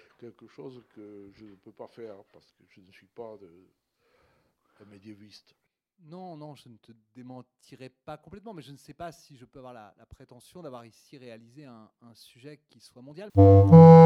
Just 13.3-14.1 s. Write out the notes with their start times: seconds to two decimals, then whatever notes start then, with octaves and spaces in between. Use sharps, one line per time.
13.37 G2
13.72 E3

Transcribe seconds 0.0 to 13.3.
quelque chose que je ne peux pas faire parce que je ne suis pas de, un médiéviste. Non, non, je ne te démentirai pas complètement, mais je ne sais pas si je peux avoir la, prétention d'avoir ici réalisé un, sujet qui soit mondial.